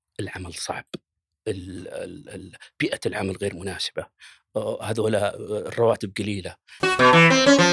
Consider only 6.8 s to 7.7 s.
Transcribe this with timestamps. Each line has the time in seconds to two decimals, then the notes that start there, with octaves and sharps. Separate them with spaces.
6.83 F#4
6.99 B2
7.13 E3
7.30 C4
7.46 C#4
7.59 F3